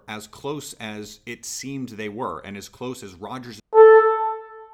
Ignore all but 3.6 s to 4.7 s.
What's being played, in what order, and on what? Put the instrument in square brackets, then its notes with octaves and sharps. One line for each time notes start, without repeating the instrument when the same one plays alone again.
[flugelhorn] A4